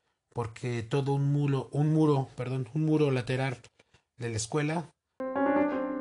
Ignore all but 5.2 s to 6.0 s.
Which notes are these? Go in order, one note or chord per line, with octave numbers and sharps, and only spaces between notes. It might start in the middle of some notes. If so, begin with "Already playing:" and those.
Already playing: C4
C#4
D4
D4
C4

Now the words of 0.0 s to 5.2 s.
porque todo un muro, un muro, perdón, un muro lateral de la escuela